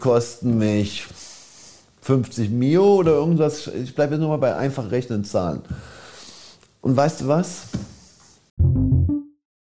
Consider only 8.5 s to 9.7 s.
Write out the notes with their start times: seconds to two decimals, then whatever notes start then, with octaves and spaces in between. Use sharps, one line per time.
8.59 F2 C3
8.75 G1 C4
8.91 F2 C3
9.09 D4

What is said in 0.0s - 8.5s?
kosten mich 50 Mio oder irgendwas. Ich bleibe jetzt nur mal bei einfach rechnen Zahlen. Und weißt du was?